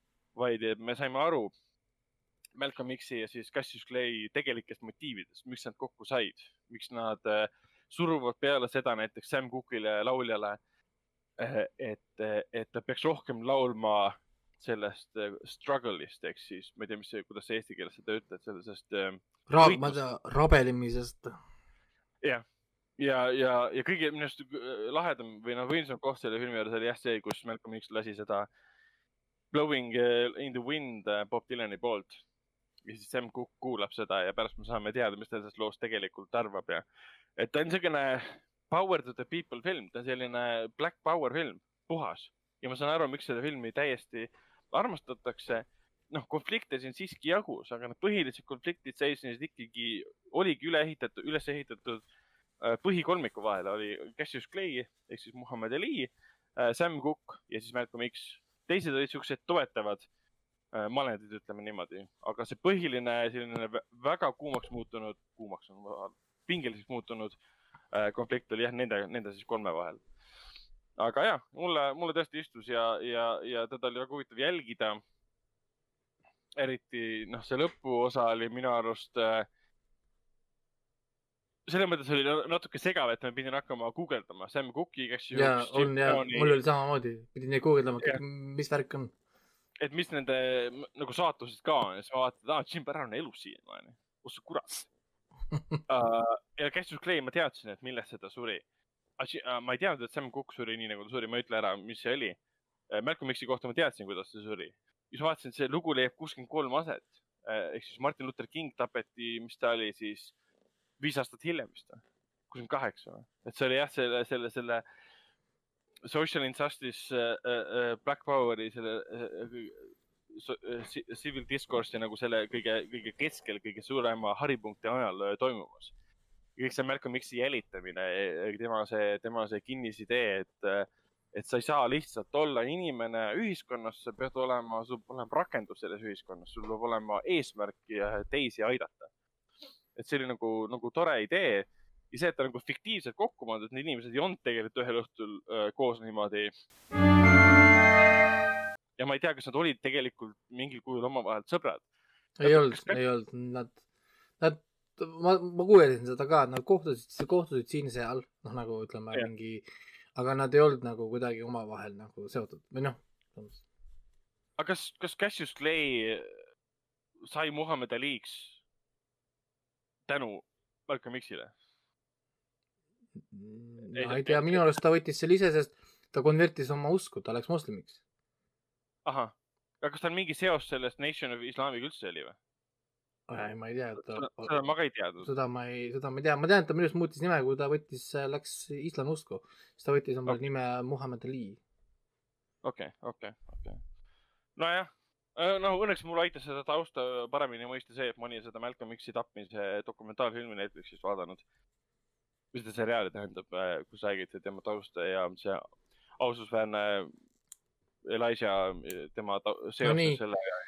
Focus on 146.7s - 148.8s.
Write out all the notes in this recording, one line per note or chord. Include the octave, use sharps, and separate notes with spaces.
F#2 D4 G#4
A3 F5 C7
D#5 G5